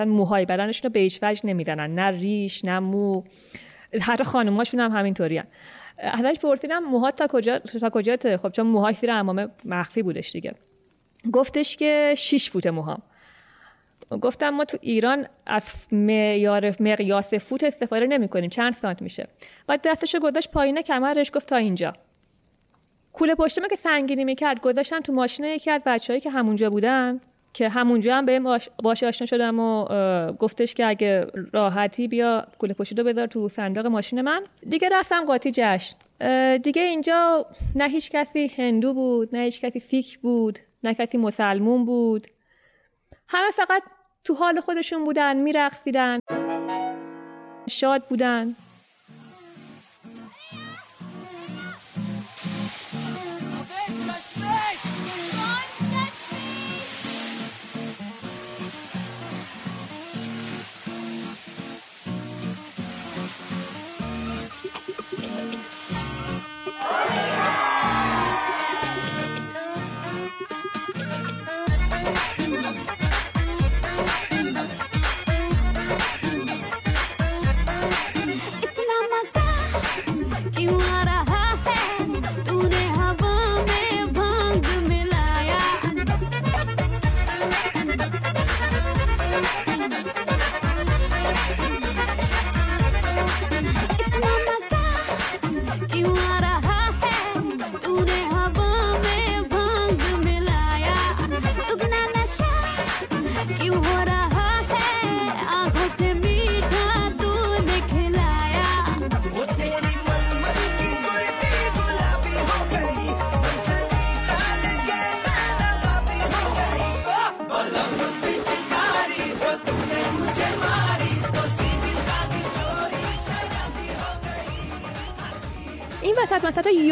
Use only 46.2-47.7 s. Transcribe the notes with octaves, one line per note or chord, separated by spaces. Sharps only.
E3 A#3 C#4 C#5 E5
E5 G#5
F#5 A#5
F#5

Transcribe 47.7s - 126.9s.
شاد بودن.